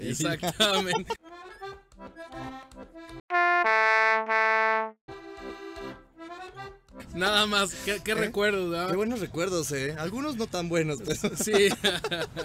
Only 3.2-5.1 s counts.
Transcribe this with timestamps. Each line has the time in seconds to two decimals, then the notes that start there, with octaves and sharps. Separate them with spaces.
3.32 F4
3.64 A3
4.29 A3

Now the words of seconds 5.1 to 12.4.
Nada más, qué, qué ¿Eh? recuerdos. Qué buenos recuerdos, ¿eh? Algunos no tan buenos, pero... Sí.